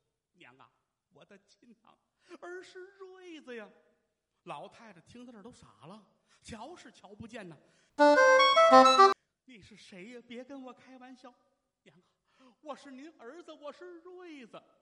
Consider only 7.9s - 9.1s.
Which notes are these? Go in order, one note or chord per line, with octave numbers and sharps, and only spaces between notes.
D4
C5
C#6
E5
C4
E6
G4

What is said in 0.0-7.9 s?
娘啊，我的亲娘，儿是瑞子呀！老太太听到这儿都傻了，瞧是瞧不见呐。